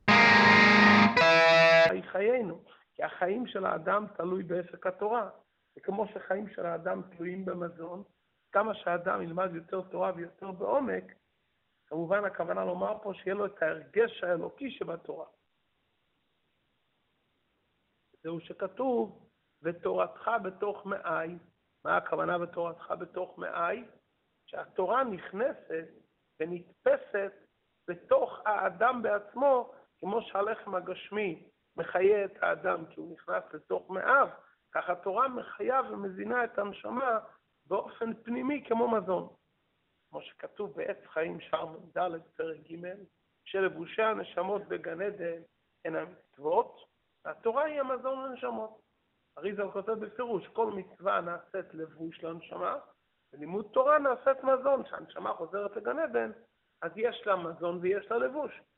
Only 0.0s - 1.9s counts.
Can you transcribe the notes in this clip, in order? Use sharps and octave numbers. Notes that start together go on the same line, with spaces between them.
G#3 A#3
B4 E5